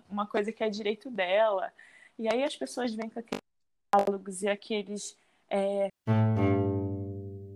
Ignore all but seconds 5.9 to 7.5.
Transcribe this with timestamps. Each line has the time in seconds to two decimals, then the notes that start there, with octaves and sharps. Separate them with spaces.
6.07 A2
6.36 G2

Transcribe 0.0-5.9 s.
uma coisa que é direito dela? E aí as pessoas vêm com aqueles diálogos e aqueles, é,